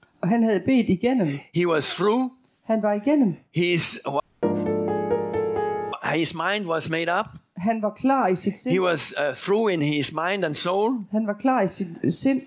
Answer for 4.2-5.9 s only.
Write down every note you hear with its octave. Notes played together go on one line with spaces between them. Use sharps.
G#2 F3 A#3 D4 A#4
A4
G#4
A#4
A4
G#4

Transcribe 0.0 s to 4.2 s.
Og han havde bedt igennem. He was through. Han var igennem. His